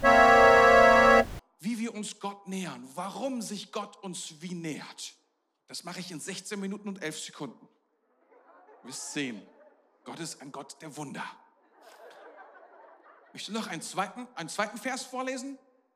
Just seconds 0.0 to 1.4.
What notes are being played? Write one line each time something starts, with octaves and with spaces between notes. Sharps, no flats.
A#3 C4 C#5 E5